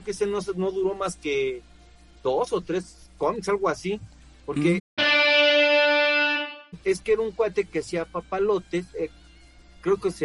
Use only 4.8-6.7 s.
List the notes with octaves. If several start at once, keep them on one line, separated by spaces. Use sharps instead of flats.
D4 D5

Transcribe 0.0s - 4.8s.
que ese no, no duró más que dos o tres cómics, algo así, porque